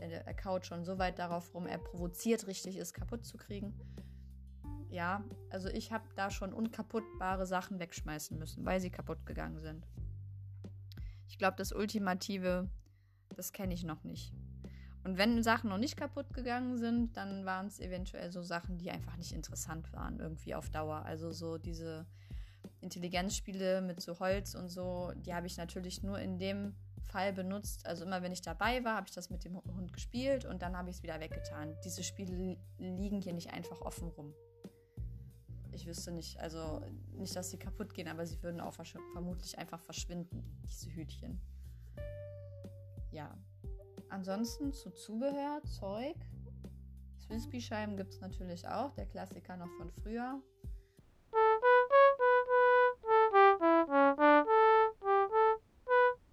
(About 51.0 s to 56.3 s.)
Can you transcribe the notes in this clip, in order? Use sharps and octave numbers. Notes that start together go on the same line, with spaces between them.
A4
B4
C#5
B4
B4
A4
G4
E4
C#4
D4
A4
G4
A4
B4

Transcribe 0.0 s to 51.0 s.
er, er kaut schon so weit darauf rum, er provoziert richtig, es kaputt zu kriegen. Ja, also ich habe da schon unkaputtbare Sachen wegschmeißen müssen, weil sie kaputt gegangen sind. Ich glaube, das Ultimative, das kenne ich noch nicht. Und wenn Sachen noch nicht kaputt gegangen sind, dann waren es eventuell so Sachen, die einfach nicht interessant waren, irgendwie auf Dauer. Also so diese Intelligenzspiele mit so Holz und so, die habe ich natürlich nur in dem Fall benutzt. Also immer wenn ich dabei war, habe ich das mit dem Hund gespielt und dann habe ich es wieder weggetan. Diese Spiele liegen hier nicht einfach offen rum. Ich wüsste nicht, also nicht, dass sie kaputt gehen, aber sie würden auch vermutlich einfach verschwinden, diese Hütchen. Ja. Ansonsten zu Zubehör, Zeug. Frisbee-Scheiben gibt es natürlich auch, der Klassiker noch von früher